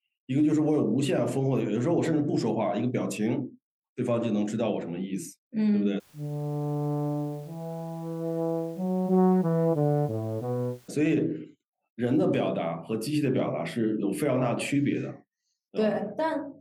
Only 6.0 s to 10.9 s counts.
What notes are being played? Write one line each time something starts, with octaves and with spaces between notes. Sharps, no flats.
D3
E3
F#3
F#3
E3
D3
A2
B2